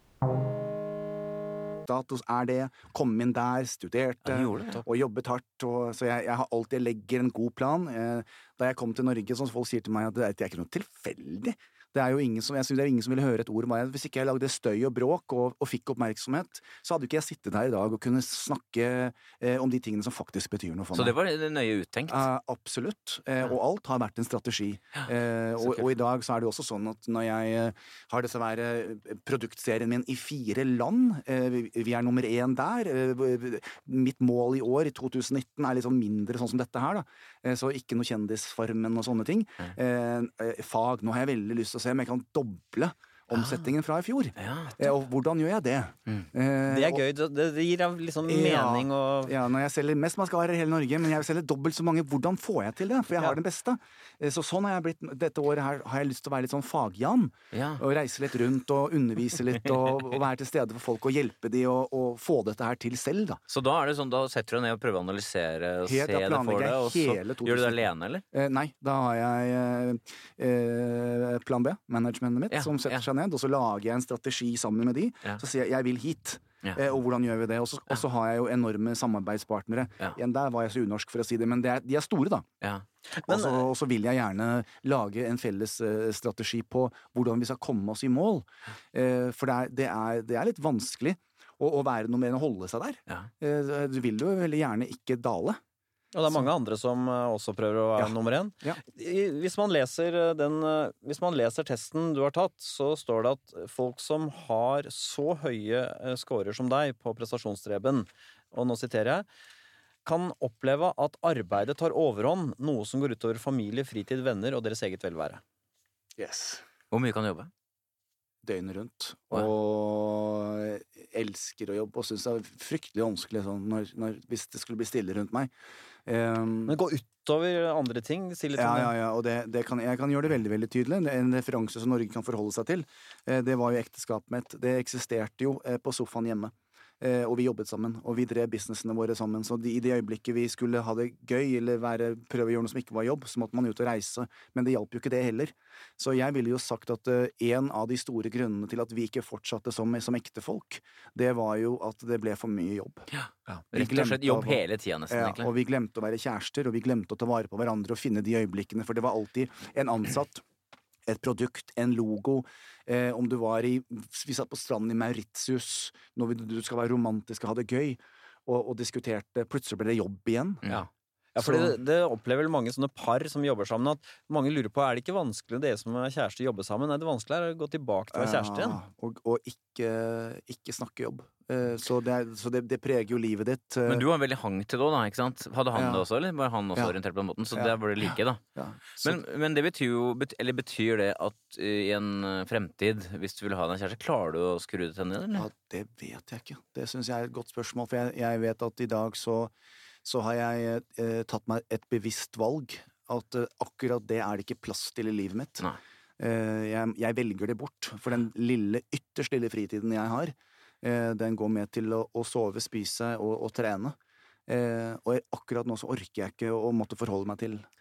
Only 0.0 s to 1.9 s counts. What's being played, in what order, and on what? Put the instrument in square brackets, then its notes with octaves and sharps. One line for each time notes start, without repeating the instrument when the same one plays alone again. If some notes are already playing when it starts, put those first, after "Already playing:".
[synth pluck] C3 [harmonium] D#3 G#3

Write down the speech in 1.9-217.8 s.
dato er det. Kom inn der, studerte det. og jobbet hardt. Og, så jeg, jeg har alltid jeg legger en god plan. Eh, da jeg kom til Norge, sånn som folk sier til meg at det er ikke noe tilfeldig. Det er jo ingen som, jeg synes det er ingen som ville høre et ord om meg. Hvis ikke jeg lagde støy og bråk og, og fikk oppmerksomhet, så hadde ikke jeg sittet her i dag og kunne snakke eh, om de tingene som faktisk betyr noe for meg. Så det var nøye uttenkt? Eh, absolutt. Eh, og alt har vært en strategi. Eh, og, og i dag så er det også sånn at når jeg eh, har disse være produktserien min i fire land, eh, vi, er nummer én der. Eh, mitt mål i år, i 2019, er litt sånn mindre sånn som dette her, da. Eh, så ikke noe Kjendisfarmen og sånne ting. Eh, eh, fag, nå har jeg veldig lyst til å se om jeg kan doble omsetningen fra i fjor. Ja. Eh, og hvordan gjør jeg det? Mm. Det er gøy. Det, gir liksom Ja. mening og Ja, når jeg selger mest maskarer i hele Norge, men jeg selger dobbelt så mange, hvordan får jeg til det? For jeg Ja. har den beste. Eh, Så sånn har jeg blitt, dette året her har jeg lyst til å være litt sånn fag-Jan. Ja. Og reise litt rundt og undervise litt og, og være til stede for folk og hjelpe de og, og få dette her til selv, da. Så da er det sånn, da setter du deg ned og prøver å analysere og Helt, se det for deg, og så gjør du det alene, eller? Eh, nei, da har jeg eh, eh, Plan B, managementet mitt, Ja, som setter ja. seg ned, og så lager jeg en strategi sammen med de. Så sier jeg 'jeg vil hit'. Ja. Eh, og hvordan gjør vi det? Og så og så har jeg jo enorme samarbeidspartnere. Ja. Igjen, der var jeg så unorsk, for å si det, men det er, de er store, da. Ja. Men- og, så, vil jeg gjerne lage en felles eh, strategi på hvordan vi skal komme oss i mål. Eh, for det er, det, er, det er litt vanskelig å, å være noe mer enn å holde seg der. Eh, du vil jo veldig gjerne ikke dale. Og det er mange andre som eh, også prøver å være Ja. nummer én. Ja. Hvis man, leser eh, den, eh, hvis man leser testen du har tatt, så står det at folk som har så høye scorer som deg på prestasjonsstreben, og nå siterer jeg, kan oppleve at arbeidet tar overhånd, noe som går utover familie, fritid, venner og deres eget velvære. Yes. Hvor mye kan du jobbe? Døgnet rundt. Og elsker å jobbe og syns det er fryktelig vanskelig sånn når, når, hvis det skulle bli stille rundt meg. Um, Men gå utover andre ting. Si litt Ja, om det. ja, ja, og det, det kan, jeg kan gjøre det veldig veldig tydelig. En referanse som Norge kan forholde seg til. Eh, Det var jo ekteskapet mitt. Det eksisterte jo eh, på sofaen hjemme. Eh, Og vi jobbet sammen, og vi drev businessene våre sammen. Så i det øyeblikket vi skulle ha det gøy, eller være, prøve å gjøre noe som ikke var jobb, så måtte man ut og reise. Men det hjalp jo ikke det heller. Så jeg ville jo sagt at eh, en av de store grunnene til at vi ikke fortsatte som, som ektefolk, det var jo at det ble for mye jobb. Ja. Vi Rett og slett glemte jobb hele tida, nesten, Ja, egentlig. og vi glemte å være kjærester, og vi glemte å ta vare på hverandre og finne de øyeblikkene, for det var alltid en ansatt, et produkt, en logo. Eh, om du var i Vi satt på stranden i Mauritius når vi, du skal være romantisk og ha det gøy, og, og diskuterte Plutselig ble det jobb igjen. Ja. Ja, for det, det opplever vel mange sånne par som jobber sammen, at mange lurer på er det ikke vanskelig dere som er kjærester jobbe sammen. Nei, det vanskelige er å gå tilbake til å være kjæreste igjen. Ja, og og ikke, ikke snakke jobb. Eh, så det, er- så det, det preger jo livet ditt. eh, Men du har veldig hang til det òg, da, ikke sant? Hadde han Ja. det også, eller var han også Ja. orientert på den måten? Så Ja. der var det like, da. Men, men det betyr jo Eller betyr det at eh, i en fremtid, hvis du vil ha deg en kjæreste, klarer du å skru det til henne, eller? Ja, det vet jeg ikke. Det syns jeg er et godt spørsmål, for jeg, jeg vet at i dag så, så har jeg eh, tatt meg et bevisst valg. At eh, akkurat det er det ikke plass til i livet mitt. Nei. Eh, jeg, jeg velger det bort. For den lille, ytterst lille fritiden jeg har, eh, den går med til å, å sove, spise og, og trene. Eh, og akkurat nå så orker jeg ikke å måtte forholde meg til